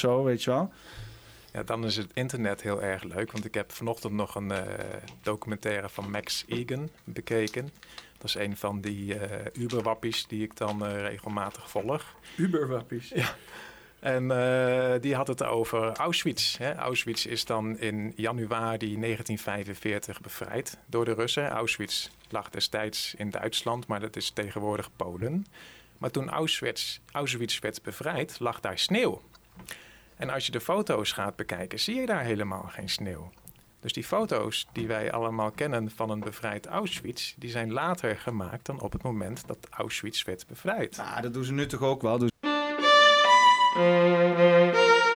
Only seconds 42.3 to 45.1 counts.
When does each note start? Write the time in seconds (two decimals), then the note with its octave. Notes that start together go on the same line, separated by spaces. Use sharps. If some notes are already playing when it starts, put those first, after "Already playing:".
42.44 D4
42.82 D5
43.28 B5
43.76 F3
44.36 F3
44.76 A#4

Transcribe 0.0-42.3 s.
zo, weet je wel. Ja, dan is het internet heel erg leuk. Want ik heb vanochtend nog een documentaire van Max Egan bekeken. Dat is een van die eh Uberwappies die ik dan eh, regelmatig volg. Uberwappies. En eh, die had het over Auschwitz. Hè. Auschwitz is dan in januari 1945 bevrijd door de Russen. Auschwitz lag destijds in Duitsland, maar dat is tegenwoordig Polen. Maar toen Auschwitz, Auschwitz werd bevrijd, lag daar sneeuw. En als je de foto's gaat bekijken, zie je daar helemaal geen sneeuw. Dus die foto's die wij allemaal kennen van een bevrijd Auschwitz, die zijn later gemaakt dan op het moment dat Auschwitz werd bevrijd. Nou, dat doen ze nu toch ook wel. Doen